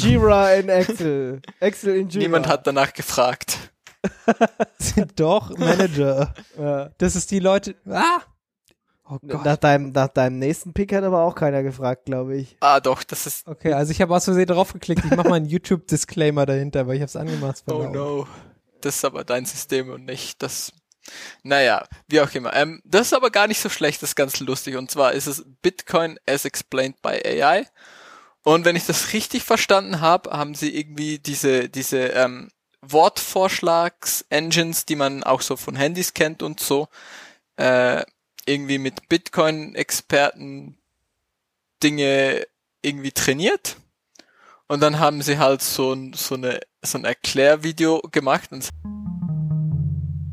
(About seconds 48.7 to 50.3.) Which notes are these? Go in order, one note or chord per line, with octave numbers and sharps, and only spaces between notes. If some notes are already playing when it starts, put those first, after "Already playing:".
Already playing: D#2
G#3
F3
F3
D#3
D#3
F2 C#3